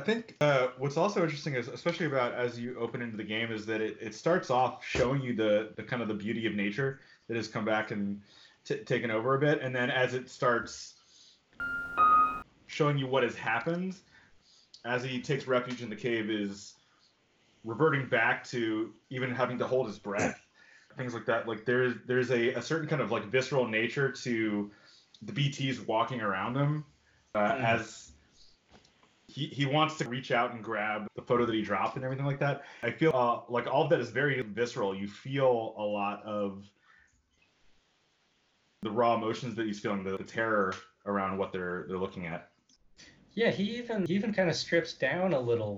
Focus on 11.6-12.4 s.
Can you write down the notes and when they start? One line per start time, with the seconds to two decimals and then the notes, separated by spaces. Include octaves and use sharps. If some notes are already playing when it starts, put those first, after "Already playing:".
Already playing: F6
11.98 D#6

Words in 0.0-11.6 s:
I think uh, what's also interesting is, especially about as you open into the game, is that it, it starts off showing you the, the kind of the beauty of nature that has come back and t- taken over a bit, and then as it starts